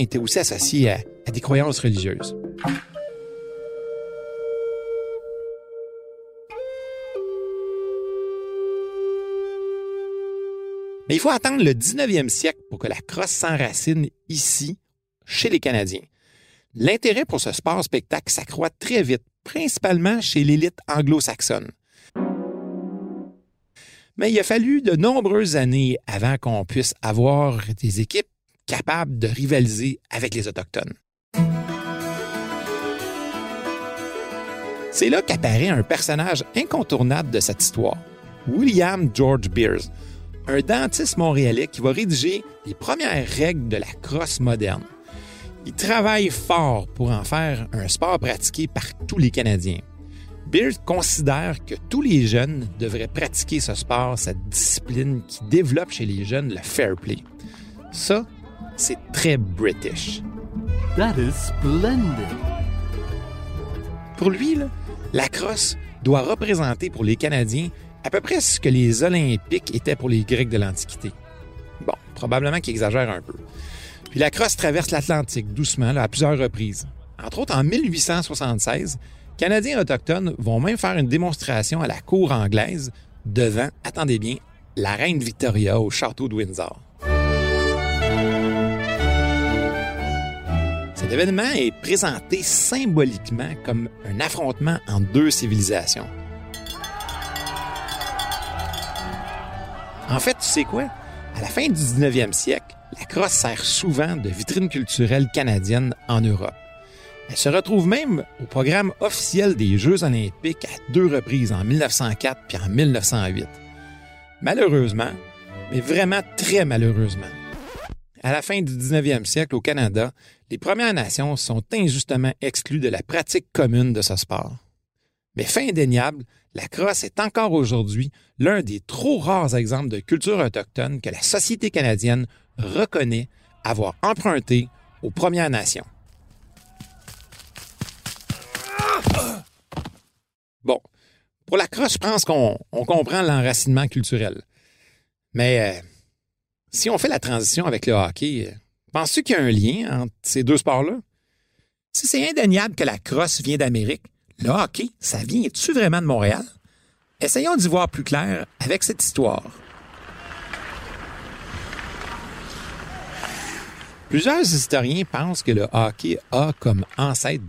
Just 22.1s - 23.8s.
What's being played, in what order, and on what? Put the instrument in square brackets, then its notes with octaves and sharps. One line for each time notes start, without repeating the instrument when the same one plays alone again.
[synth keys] F#3 G3 B3 C#4 D#4 F4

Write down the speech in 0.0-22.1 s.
étaient aussi associés à, des croyances religieuses. Mais il faut attendre le 19e siècle pour que la crosse s'enracine ici, chez les Canadiens. L'intérêt pour ce sport spectacle s'accroît très vite, principalement chez l'élite anglo-saxonne.